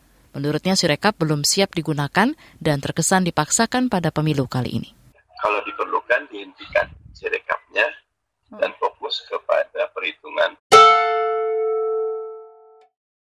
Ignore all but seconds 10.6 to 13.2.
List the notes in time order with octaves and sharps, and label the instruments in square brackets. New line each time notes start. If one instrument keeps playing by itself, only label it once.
[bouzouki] A4 F5 F#5